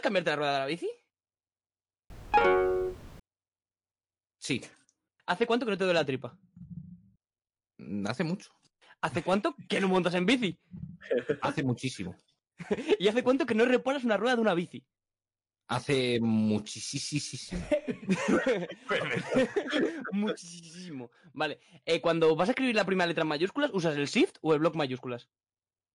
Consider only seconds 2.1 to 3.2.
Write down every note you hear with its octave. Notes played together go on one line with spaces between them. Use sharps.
F#4 A#4 C#5 G#5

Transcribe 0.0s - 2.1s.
cambiarte la rueda de la bici?